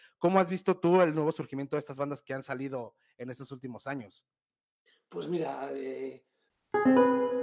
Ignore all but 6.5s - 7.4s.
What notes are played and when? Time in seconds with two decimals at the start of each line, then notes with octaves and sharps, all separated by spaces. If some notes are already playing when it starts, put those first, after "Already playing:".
6.74 G#4
6.85 C4
6.97 B4